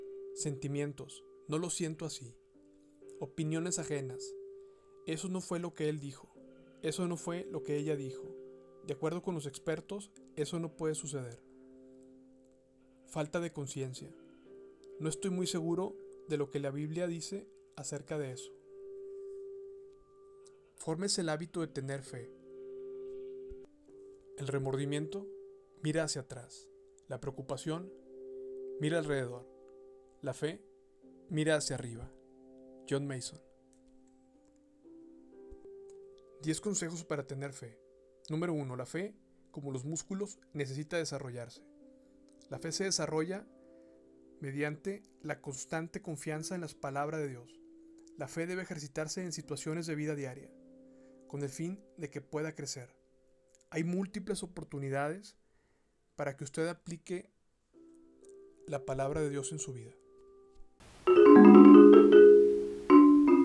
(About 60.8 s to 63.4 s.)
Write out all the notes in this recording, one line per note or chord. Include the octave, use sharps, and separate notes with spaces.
F#4
F4 G#4
D4 F#4
G#3 B3
C#4 F4
D4 F#4
D4 F#4
F4 G#4
F#4 A4
F4 G#4
D4 F#4
C#4 F4